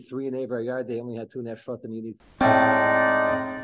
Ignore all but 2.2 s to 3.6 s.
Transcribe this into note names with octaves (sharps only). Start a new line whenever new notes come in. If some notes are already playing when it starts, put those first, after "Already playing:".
A2 G#3 C4 C#4 D#4 D5 G5 A5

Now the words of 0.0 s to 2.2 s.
three in Aver Yard? They only had two in Efshat, and you need